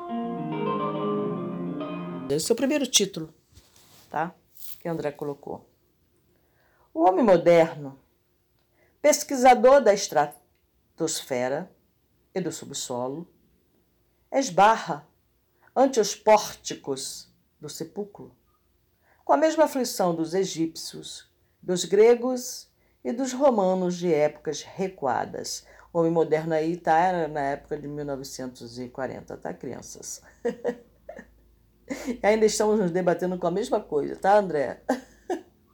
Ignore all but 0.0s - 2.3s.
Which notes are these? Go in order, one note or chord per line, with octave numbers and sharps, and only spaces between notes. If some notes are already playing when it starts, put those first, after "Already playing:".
Already playing: F4
A#3
F2
D#3
G#3 A#4
G2 C5
D#3 D5
G#3 D5
C3
F3
F3
F2
D3
F3 D#5
F2
C3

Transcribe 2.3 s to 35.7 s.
Esse é o primeiro título, tá? Que André colocou. O homem moderno, pesquisador da estratosfera e do subsolo, esbarra ante os pórticos do sepulcro, com a mesma aflição dos egípcios, dos gregos e dos romanos de épocas recuadas. O homem moderno aí está na época de 1940, tá, crianças? Ainda estamos nos debatendo com a mesma coisa, tá, André?